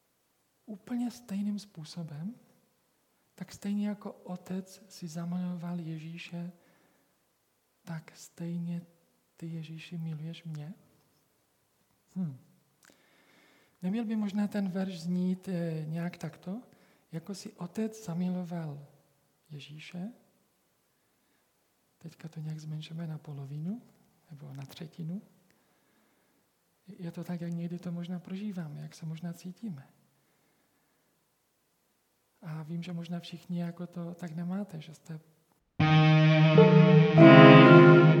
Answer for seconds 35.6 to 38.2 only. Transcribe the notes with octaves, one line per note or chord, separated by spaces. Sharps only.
D#3
F#3 A4
C#3 G#3 C4 E4 E5
F4